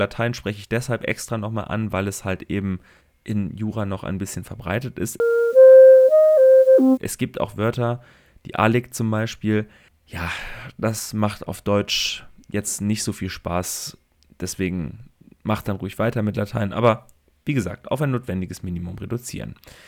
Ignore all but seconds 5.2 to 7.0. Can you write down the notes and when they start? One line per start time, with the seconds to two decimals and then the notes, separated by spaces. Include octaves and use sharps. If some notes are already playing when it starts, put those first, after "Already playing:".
Already playing: A#4
5.54 C5
6.10 D#5
6.37 C5
6.65 C5
6.78 C4